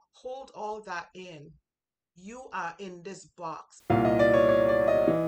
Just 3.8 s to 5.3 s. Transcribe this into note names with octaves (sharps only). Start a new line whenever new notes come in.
C2 A#2 F5
D#5
D5
C#5
C#5
D5
D#5
E3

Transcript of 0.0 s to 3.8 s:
hold all that in, you are in this box,